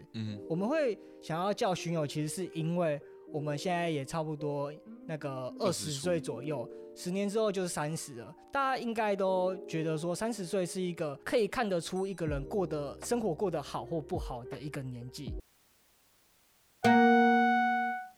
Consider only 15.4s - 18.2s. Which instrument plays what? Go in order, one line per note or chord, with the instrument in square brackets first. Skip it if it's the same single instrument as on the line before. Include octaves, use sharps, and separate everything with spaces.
[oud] A#3 [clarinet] F#5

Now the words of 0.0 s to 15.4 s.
嗯，我们会想要叫寻友，其实是因为。我们现在也差不多那个二十岁左右，十年之后就是三十了。大家应该都觉得说，三十岁是一个可以看得出一个人过得生活过得好或不好的一个年纪。